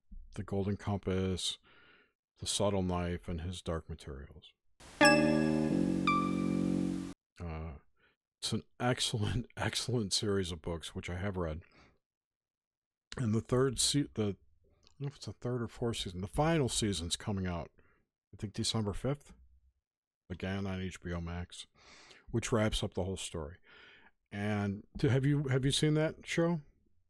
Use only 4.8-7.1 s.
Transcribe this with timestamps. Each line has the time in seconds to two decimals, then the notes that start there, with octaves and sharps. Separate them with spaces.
5.01 D#2 D4 G#5 E7
5.70 F#1
6.07 D6